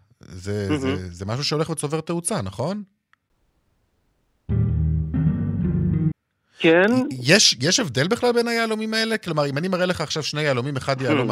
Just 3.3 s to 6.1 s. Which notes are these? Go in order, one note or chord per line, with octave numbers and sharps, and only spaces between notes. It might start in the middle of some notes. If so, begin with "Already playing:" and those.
D#2 A2 G3
D#2
F2 D#3 A3 C4
G1 E3 F#3 A#3
G1 D2 F3
D#3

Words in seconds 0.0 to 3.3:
זה, mm-hmm. זה, זה משהו שהולך וצובר תאוצה, נכון?